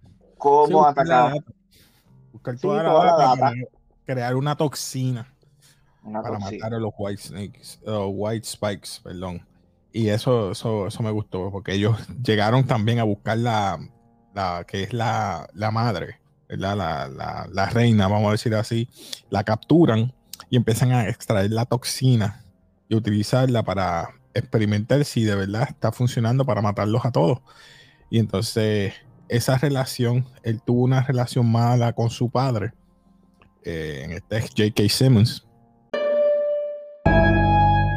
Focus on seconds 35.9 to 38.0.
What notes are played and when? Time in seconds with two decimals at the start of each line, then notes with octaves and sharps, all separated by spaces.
35.94 D5
37.06 G1 E4 G#5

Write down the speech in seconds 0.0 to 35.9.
cómo atacar. Buscar toda la, data, Para crear una toxina para matar a los white snakes, white spikes, perdón. Y eso, eso, eso me gustó, porque ellos llegaron también a buscar la, la que es la, la madre, La, la, la, reina, vamos a decir así, la capturan y empiezan a extraer la toxina y utilizarla para experimentar si de verdad está funcionando para matarlos a todos. Y entonces esa relación, él tuvo una relación mala con su padre, eh, en este es J.K. Simmons.